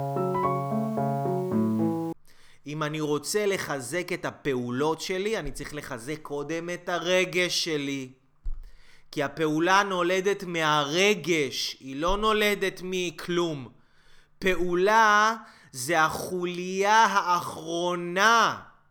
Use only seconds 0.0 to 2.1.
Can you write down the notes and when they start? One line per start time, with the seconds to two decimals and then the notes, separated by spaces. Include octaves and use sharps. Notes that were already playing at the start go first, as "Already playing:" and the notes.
Already playing: C#3
0.16 F#3 E6
0.34 B5
0.43 C#3 C#6
0.71 A3
0.97 C#3
1.25 F#3
1.51 A2
1.79 E3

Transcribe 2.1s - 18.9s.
אם אני רוצה לחזק את הפעולות שלי, אני צריך לחזק קודם את הרגש שלי. כי הפעולה נולדת מהרגש, היא לא נולדת מכלום. פעולה זה החוליה האחרונה.